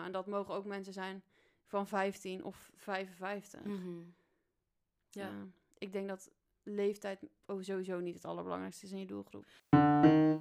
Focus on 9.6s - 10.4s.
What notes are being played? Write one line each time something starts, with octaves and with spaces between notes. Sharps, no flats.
D3
D#3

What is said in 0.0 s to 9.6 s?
En dat mogen ook mensen zijn van 15 of 55. Mhm. Ja. Eh, ik denk dat leeftijd oh, sowieso niet het allerbelangrijkste is in je doelgroep.